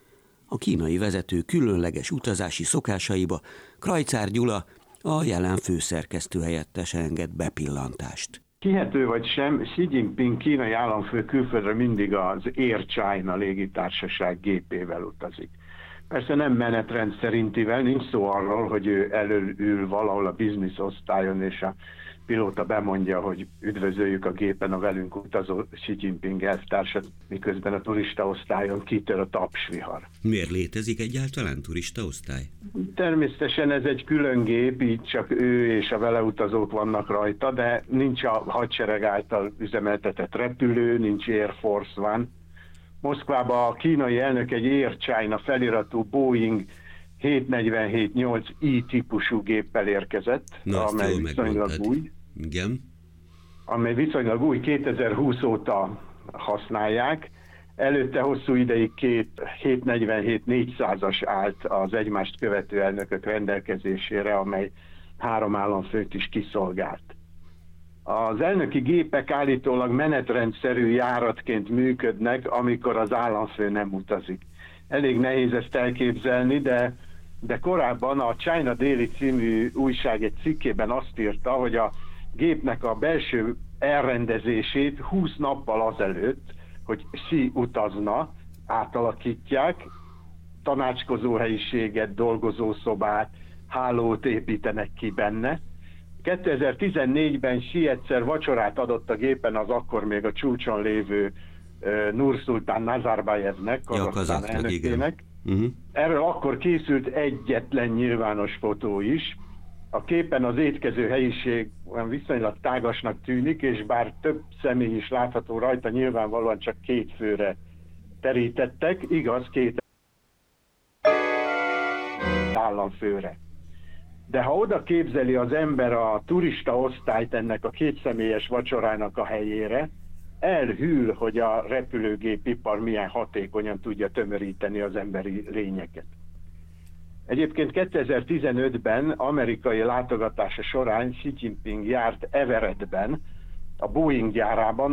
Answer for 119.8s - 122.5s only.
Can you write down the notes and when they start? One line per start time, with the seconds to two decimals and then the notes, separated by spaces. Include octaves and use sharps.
121.05 D4 F#4 G#4 A4 B4 D#5
121.46 F5
122.19 D#2 F#3 B4 C5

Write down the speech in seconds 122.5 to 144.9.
államfőre. De ha oda képzeli az ember a turista osztályt ennek a két személyes vacsorának a helyére, elhűl, hogy a repülőgépipar milyen hatékonyan tudja tömöríteni az emberi lényeket. Egyébként 2015-ben amerikai látogatása során Xi Jinping járt Everettben, a Boeing gyárában,